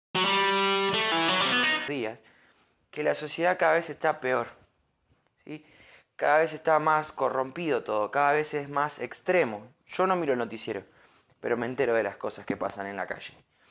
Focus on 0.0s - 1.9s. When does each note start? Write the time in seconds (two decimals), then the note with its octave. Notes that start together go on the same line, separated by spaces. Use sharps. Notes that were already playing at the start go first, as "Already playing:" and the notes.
0.15 F#3
0.25 G3
0.94 A3
1.12 E3
1.28 F#3
1.41 G3
1.46 C4
1.52 B3
1.63 D#4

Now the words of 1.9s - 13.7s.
días, que la sociedad cada vez está peor. ¿sí? Cada vez está más corrompido todo, cada vez es más extremo. Yo no miro el noticiero, pero me entero de las cosas que pasan en la calle.